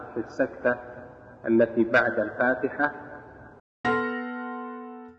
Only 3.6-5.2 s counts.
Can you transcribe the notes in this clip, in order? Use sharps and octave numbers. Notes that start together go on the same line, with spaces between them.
B3 A4 F#5 C6 F6 A#6